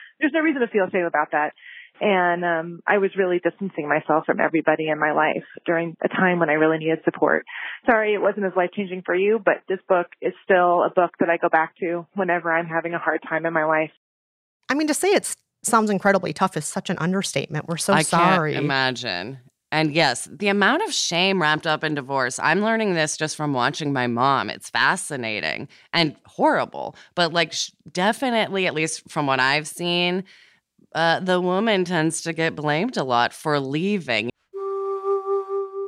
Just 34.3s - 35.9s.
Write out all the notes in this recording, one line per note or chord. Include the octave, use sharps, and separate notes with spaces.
G4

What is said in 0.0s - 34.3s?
there's no reason to feel shame about that. And um, I was really distancing myself from everybody in my life during a time when I really needed support. Sorry, it wasn't as life changing for you, but this book is still a book that I go back to whenever I'm having a hard time in my life. I mean, to say it sounds incredibly tough is such an understatement. We're so sorry. I sorry. can't imagine. And yes, the amount of shame wrapped up in divorce. I'm learning this just from watching my mom. It's fascinating and horrible, but like sh- definitely, at least from what I've seen, uh, the woman tends to get blamed a lot for leaving.